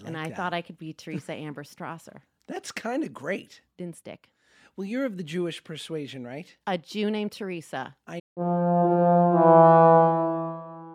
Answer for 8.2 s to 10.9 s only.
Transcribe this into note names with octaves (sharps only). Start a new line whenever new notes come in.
F3
F3
E3